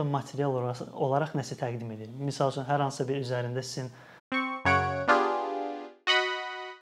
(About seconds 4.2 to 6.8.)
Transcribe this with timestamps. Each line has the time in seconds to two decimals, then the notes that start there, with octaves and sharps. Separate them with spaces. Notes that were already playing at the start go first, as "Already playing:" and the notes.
4.32 C4 C#6
4.65 F#2 C#3 C#5 F#5 D7
5.08 B3 D4 F4 G4 G#4
6.07 F#4 D#5 F#5 B5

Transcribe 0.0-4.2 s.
da material olaraq nəsə təqdim edir. Məsəl üçün hər hansı bir üzərində sizin